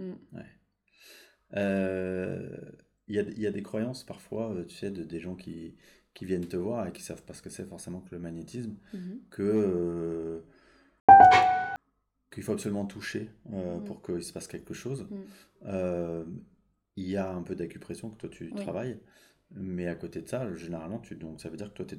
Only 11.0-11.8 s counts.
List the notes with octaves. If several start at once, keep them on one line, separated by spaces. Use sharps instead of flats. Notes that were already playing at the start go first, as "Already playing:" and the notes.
G5
F#5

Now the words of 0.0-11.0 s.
Ouais. Euh, il y, a, y, a, des croyances parfois, euh, tu sais, de, des gens qui, qui viennent te voir et qui savent pas ce que c'est forcément que le magnétisme, mm-hmm. que